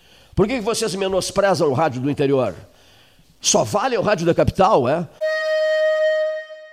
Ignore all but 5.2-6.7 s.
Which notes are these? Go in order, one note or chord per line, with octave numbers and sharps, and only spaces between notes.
D#5